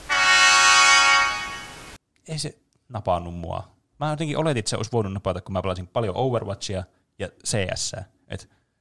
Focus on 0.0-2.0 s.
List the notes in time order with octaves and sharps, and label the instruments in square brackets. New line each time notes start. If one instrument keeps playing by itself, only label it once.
[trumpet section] C#4 D#4 F#4